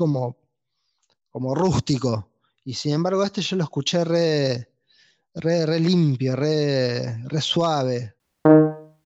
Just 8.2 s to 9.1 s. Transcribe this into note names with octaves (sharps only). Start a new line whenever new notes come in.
D#3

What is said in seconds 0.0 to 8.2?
como, como rústico. Y sin embargo, este yo lo escuché re, re, limpio, re, re suave.